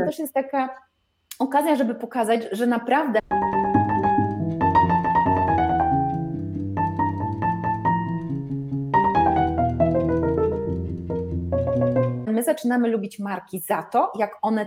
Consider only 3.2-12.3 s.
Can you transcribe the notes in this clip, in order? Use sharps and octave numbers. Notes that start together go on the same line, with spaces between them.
G3 G#5
A#5
G3 A5
G#5
G#2 G#5
A5
G3
G#5
G#2
E3
F#2 A5
A#5
F3
A5
F3 A5
A#5
F#2 A5
A5
E2 G#5
F#5
E3 F#5
G5
C#3
E3
G2
G2
E3 A5
G2 A#5
A2 A5
F3 A5
A2 A5
F3 A#5
E3
C#3
C#3
C#3
G3 A#5
A#5
E2 G#5
G5
E2 F#5
B2 F5
E3 E5
C5
E2
B4
C#3 A#4
A4
G3
A#4
F2
F2
F2 A#4
F2
B2 C#5
C#5
B2
C#5
B2 C5